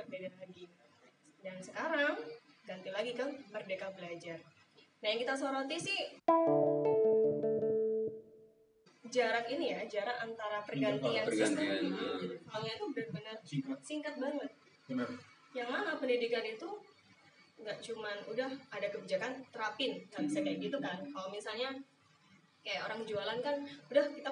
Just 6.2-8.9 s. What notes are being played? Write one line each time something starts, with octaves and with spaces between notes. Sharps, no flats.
E4
D3
E4
A4
A3
D3
A3
A3